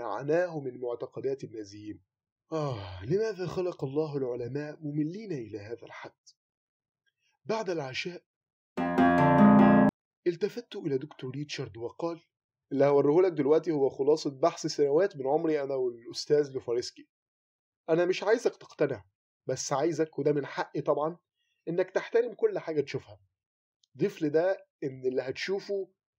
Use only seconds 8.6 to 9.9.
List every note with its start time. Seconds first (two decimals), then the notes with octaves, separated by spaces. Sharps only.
8.77 F2
8.98 F2
9.18 D3
9.38 G#3
9.59 F2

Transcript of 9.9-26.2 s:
التفت إلى دكتور ريتشارد وقال اللي هوريهولك دلوقتي هو خلاصة بحث سنوات من عمري أنا والأستاذ لوفاريسكي أنا مش عايزك تقتنع بس عايزك وده من حقي طبعا إنك تحترم كل حاجة تشوفها. ضيف لده إن اللي هتشوفه